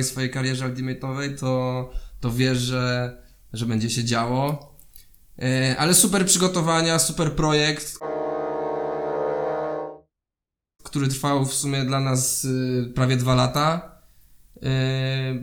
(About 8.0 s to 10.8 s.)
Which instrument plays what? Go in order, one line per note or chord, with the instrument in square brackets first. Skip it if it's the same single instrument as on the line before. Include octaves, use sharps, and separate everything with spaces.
[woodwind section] D2 D#3